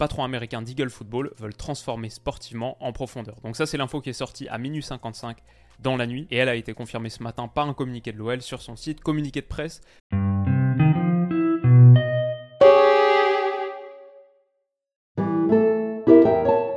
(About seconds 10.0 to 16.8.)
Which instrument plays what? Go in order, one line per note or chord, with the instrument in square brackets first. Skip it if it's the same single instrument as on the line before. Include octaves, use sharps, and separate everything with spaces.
[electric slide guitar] G2
C3
D#3
F3
E4
B2
D#5
[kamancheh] G4 G#4 [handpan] C#5
[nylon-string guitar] E3 G3
A3 A4
E4 G4 A#4 C#5 E5
E2 A#4 E5 G5
C#5 A5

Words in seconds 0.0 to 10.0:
patrons américains d'Eagle Football veulent transformer sportivement en profondeur. Donc ça c'est l'info qui est sortie à minuit 55 dans la nuit et elle a été confirmée ce matin par un communiqué de l'OL sur son site, communiqué de presse,